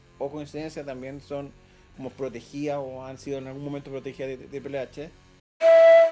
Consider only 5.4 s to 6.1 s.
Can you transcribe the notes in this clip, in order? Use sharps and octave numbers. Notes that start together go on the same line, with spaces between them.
E5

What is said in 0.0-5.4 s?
o coincidencia, también son como protegidas o han sido en algún momento protegidas de, Triple H.